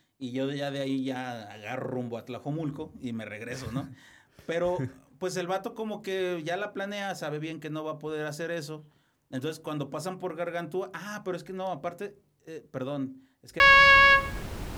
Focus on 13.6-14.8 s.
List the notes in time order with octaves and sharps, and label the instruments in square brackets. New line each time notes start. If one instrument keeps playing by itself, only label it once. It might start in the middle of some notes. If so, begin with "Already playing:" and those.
Already playing: [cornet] C#5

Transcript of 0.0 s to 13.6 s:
y yo ya de ahí ya agarro rumbo a Tlajomulco y me regreso, ¿no? Pero pues el vato como que ya la planea, sabe bien que no va a poder hacer eso. Entonces cuando pasan por Gargantúa, ah, pero es que no, aparte, eh, perdón, es que